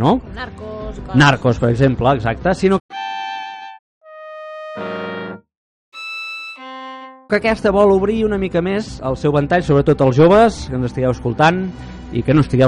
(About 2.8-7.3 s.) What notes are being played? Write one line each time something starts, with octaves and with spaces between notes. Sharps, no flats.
G5 A5
D#5
D#2 G#2 F#3 A#4
E6
C4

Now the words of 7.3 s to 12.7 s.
que aquesta vol obrir una mica més el seu ventall, sobretot els joves que ens estigueu escoltant i que no estigueu